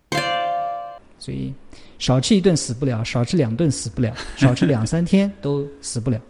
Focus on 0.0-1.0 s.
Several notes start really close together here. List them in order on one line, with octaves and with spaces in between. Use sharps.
C5 F5 D5